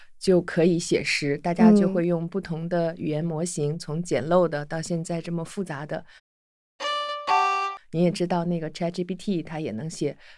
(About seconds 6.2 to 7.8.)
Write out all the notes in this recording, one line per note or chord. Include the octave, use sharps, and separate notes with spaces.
D5
G4 F#5 A5 C#6